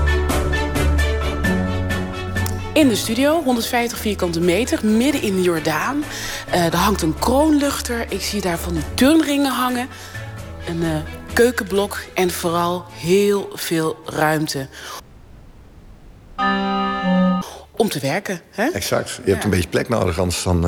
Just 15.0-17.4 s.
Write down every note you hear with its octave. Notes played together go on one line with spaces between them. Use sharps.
G3 C4 D#6 A6
F#3